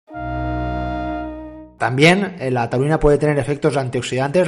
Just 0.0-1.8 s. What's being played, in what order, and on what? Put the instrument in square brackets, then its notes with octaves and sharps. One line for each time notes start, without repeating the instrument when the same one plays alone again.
[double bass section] B1 [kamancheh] D#4 [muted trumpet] F5